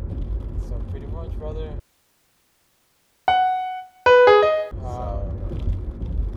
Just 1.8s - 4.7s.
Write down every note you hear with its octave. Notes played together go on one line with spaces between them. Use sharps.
F#5
B4
G#4
D#5